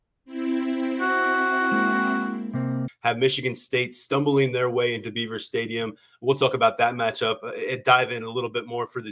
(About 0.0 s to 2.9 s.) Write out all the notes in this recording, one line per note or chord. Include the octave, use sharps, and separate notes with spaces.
C4 E4
F#4
G#3 A#3
C3 A#3 C4